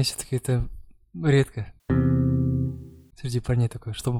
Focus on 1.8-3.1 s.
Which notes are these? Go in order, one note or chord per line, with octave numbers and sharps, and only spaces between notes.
E2 C3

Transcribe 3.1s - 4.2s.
среди парней такое, чтобы